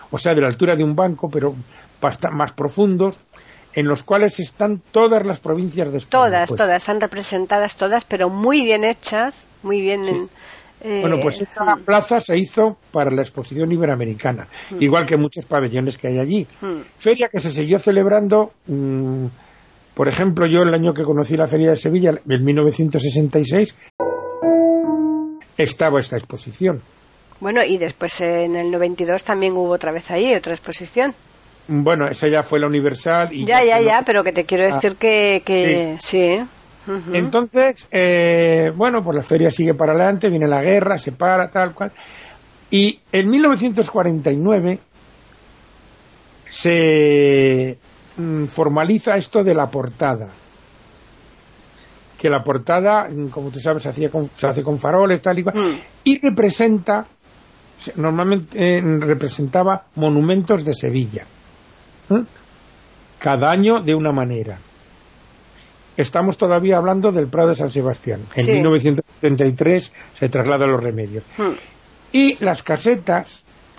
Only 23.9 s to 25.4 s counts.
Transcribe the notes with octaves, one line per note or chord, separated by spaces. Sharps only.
B4
E4
D#4